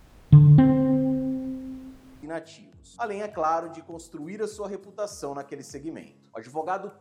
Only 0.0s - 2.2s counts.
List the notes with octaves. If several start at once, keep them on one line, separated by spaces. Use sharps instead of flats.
D3
C4